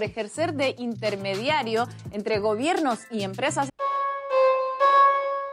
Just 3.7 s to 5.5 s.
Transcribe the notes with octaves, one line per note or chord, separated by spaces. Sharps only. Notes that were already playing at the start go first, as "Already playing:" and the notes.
C#5
C5
C#5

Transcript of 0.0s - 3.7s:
ejercer de intermediario entre gobiernos y empresas